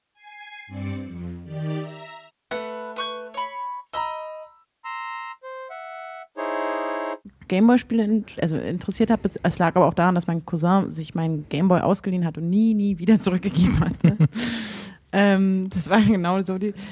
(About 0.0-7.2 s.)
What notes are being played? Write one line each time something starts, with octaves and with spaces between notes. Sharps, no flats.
G#5 C7
G2 C4 D5 C#7
F2
D#3 G4 D5
E5 A#5
A3 B4 F#5
B4 C#6 G6
C#5 B5
D#5 A#5 B5 E6
A#5 C6 E6
C5
E5 F#5
D#4 E4 G#4 C5 C#5